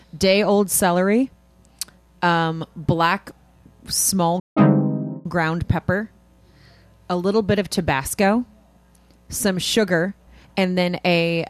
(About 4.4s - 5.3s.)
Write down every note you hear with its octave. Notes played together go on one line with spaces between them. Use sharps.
D3 E3 G3 G#3 C4 D#4